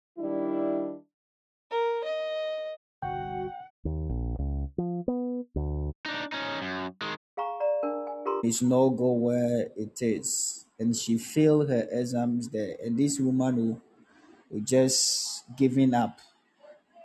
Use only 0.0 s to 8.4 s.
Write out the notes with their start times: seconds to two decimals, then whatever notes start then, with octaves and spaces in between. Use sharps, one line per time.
0.18 D#3 G3 D4 E4
1.71 A#4
2.04 D#5
3.02 G1 C2 B2 F#4 F#5 G5
3.85 D#2
4.09 A#1
4.39 C#2
4.78 F3
5.08 B3
5.56 D2
6.06 D4 D#4
6.32 C#4 D#4
6.62 F#2
7.01 D#3 G#3
7.37 G#4 F5 G#5 A#5 C#6
7.60 D5 A#5
7.83 D4 A#4 A5
8.07 G#5
8.25 F4 G4 A4 A#4 A#5 C6